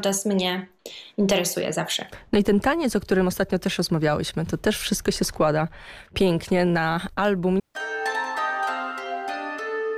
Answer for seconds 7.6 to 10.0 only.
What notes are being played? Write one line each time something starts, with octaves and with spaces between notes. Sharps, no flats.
D#4 A4 G5
C4 A5
A#5
A5
D#4 G4 G5
G5
C4 F5
G4
D4 D#5
A4